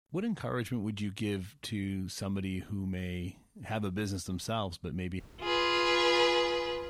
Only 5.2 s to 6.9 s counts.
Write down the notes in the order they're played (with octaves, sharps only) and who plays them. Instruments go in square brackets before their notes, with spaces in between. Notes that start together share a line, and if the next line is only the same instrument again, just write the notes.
[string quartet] F4 G#4 B4